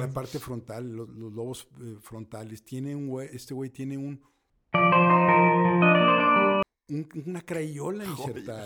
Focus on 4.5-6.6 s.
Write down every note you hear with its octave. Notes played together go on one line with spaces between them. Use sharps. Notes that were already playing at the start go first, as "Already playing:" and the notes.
F3 D5
F3 C5
D#4 C5
F3 A#4
F3
F3
D4 D#5
D5
A#3
C5
D4 D5
G3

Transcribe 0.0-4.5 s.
la parte frontal, los, los lobos eh, frontales. Tiene un güey, este güey tiene un,